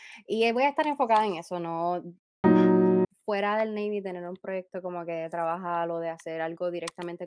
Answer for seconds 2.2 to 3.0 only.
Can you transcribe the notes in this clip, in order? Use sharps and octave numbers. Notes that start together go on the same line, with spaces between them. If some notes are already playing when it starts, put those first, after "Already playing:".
A#2 F#3 D#4